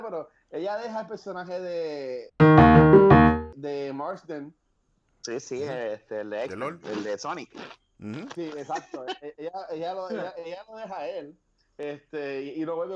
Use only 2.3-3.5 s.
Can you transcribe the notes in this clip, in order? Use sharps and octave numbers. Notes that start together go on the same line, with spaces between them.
D#3
D#2
D#3
G3
D#2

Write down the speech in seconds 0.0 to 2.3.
pero ella deja el personaje de,